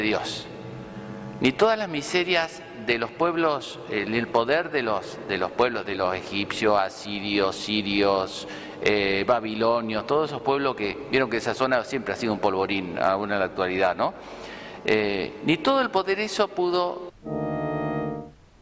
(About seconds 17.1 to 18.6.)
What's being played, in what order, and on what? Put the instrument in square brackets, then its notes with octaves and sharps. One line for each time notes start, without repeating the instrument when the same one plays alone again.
[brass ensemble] D2 D#3 A3 A#3 D#5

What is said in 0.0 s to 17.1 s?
Dios. Ni todas las miserias de los pueblos, eh, el poder de los, de los pueblos, de los egipcios, asirios, sirios, eh, babilonios, todos esos pueblos que vieron que esa zona siempre ha sido un polvorín, aún en la actualidad, ¿no? Eh, ni todo el poder eso pudo